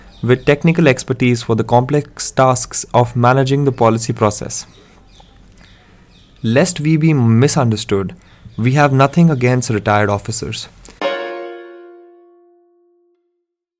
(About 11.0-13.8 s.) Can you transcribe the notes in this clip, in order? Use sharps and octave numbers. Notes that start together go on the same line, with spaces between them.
F4 F#4 A#4 C#5